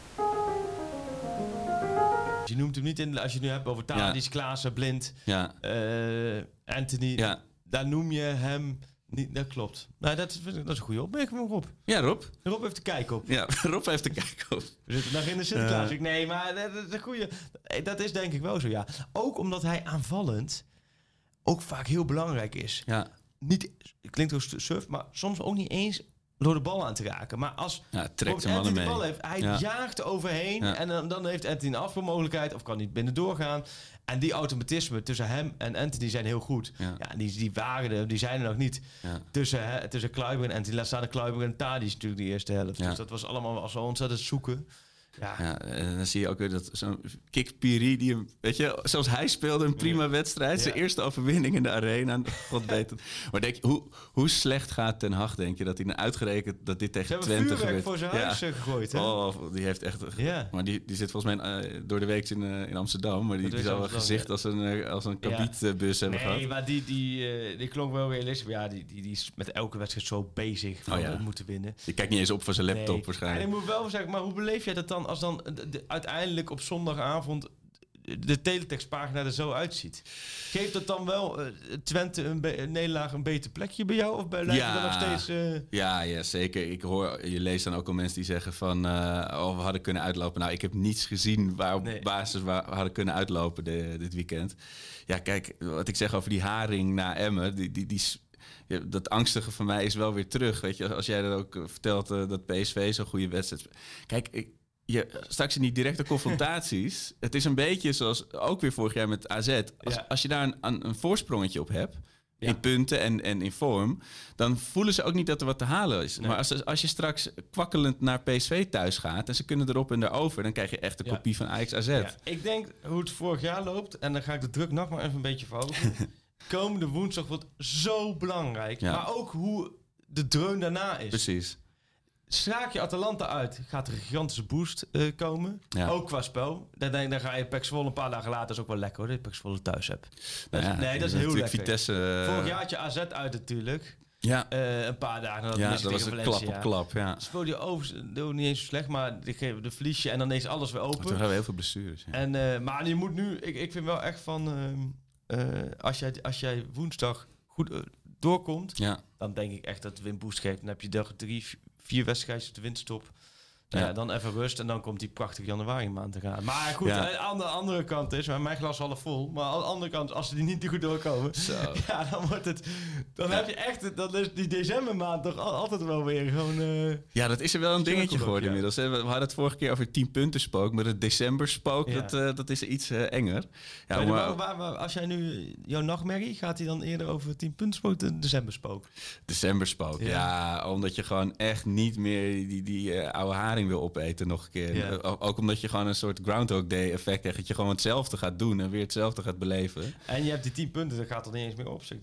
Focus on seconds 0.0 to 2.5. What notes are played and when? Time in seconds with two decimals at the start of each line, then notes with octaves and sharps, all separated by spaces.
0.18 G#4
0.32 G#4
0.48 G4
0.63 F4
0.78 D#4
0.92 C#4
1.07 C4
1.23 A#3
1.37 G#3
1.52 A#3
1.67 F4
1.82 G4
1.96 G#4
2.12 A#4
2.26 A#4